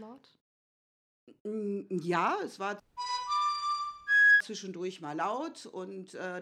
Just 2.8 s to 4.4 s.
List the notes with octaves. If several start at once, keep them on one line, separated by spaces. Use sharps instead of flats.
B5
D6
G#6